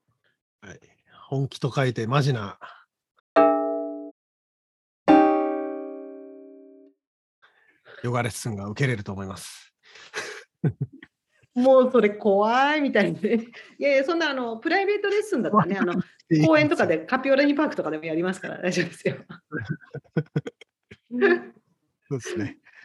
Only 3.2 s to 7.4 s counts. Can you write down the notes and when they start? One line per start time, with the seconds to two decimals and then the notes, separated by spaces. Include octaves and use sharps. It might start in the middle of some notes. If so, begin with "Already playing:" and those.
3.36 D4 G#4 A#4 E5
5.08 C#4 D#4 G4